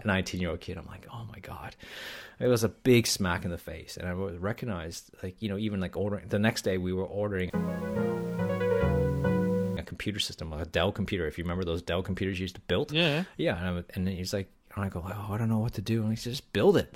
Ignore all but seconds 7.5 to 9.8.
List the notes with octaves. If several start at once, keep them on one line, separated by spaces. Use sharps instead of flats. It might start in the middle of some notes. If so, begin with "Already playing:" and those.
F#2 F3 G#3 B4
C#5
B4
A#2 F3 G#3 A#4
G#2 F#3 B4
C#5
B4
A#4
D#2 C#3 F#3 B4
G#2 F#3 B4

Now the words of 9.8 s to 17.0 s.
a computer system like a dell computer if you remember those dell computers you used to build. Yeah. yeah and, I, and then he's like and i go oh, i don't know what to do. And he said just build it.